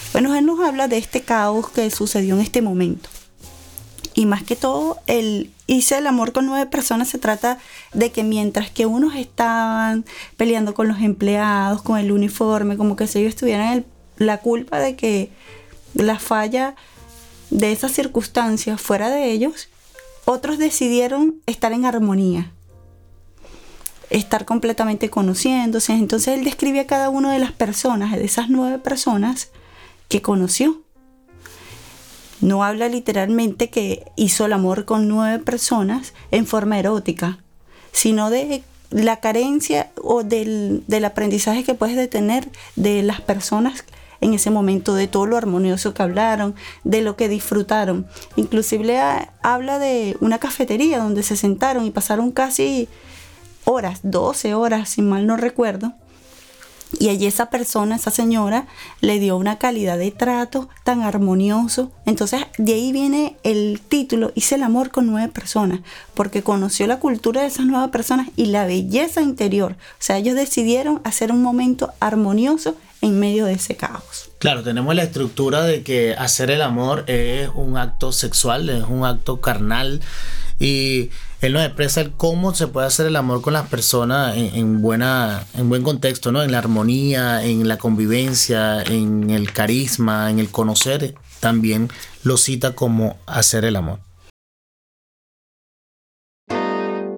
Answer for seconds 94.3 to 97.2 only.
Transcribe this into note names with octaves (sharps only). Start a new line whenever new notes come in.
G3 A3 B3 D#4 F4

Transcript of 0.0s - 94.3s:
Bueno, él nos habla de este caos que sucedió en este momento y más que todo, el hice el amor con nueve personas se trata de que mientras que unos estaban peleando con los empleados, con el uniforme, como que si ellos tuvieran la culpa de que la falla de esas circunstancias fuera de ellos, otros decidieron estar en armonía, estar completamente conociéndose. Entonces él describe a cada una de las personas, de esas nueve personas que conoció no habla literalmente que hizo el amor con nueve personas en forma erótica, sino de la carencia o del, aprendizaje que puedes tener de las personas en ese momento, de todo lo armonioso que hablaron, de lo que disfrutaron. Inclusive habla de una cafetería donde se sentaron y pasaron casi horas, 12 horas, si mal no recuerdo, y allí esa persona, esa señora, le dio una calidad de trato tan armonioso. Entonces de ahí viene el título, hice el amor con nueve personas, porque conoció la cultura de esas nueve personas y la belleza interior. O sea, ellos decidieron hacer un momento armonioso en medio de ese caos. Claro, tenemos la estructura de que hacer el amor es un acto sexual, es un acto carnal y él nos expresa el cómo se puede hacer el amor con las personas en, buena, en buen contexto, ¿no? En la armonía, en la convivencia, en el carisma, en el conocer, también lo cita como hacer el amor.